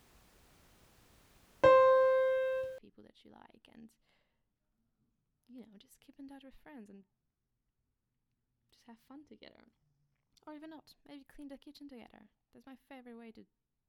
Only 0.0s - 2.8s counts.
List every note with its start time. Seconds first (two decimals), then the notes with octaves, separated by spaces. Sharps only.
1.64 C5